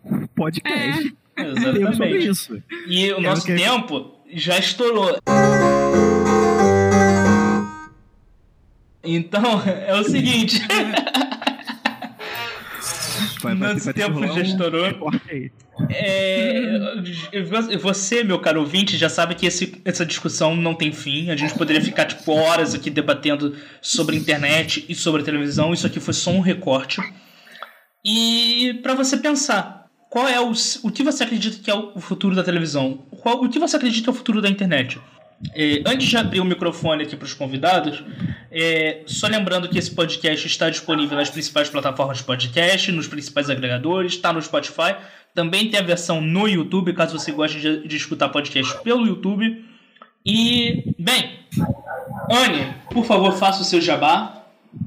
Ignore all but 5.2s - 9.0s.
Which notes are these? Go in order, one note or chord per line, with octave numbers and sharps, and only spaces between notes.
C#2 C#3 G#3 C4
G4
G#4
G4
C#2 C#3 G#3 F4
F2 D#3 G#3
F2 D#3 G#3 D#4
F4
G2 G3 G4
G2 G3 G#4
G4
F4
D#4
A#1 G#2 D#3 G#3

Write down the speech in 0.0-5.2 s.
podcast. É, exatamente. Isso. E o nosso tempo já estourou.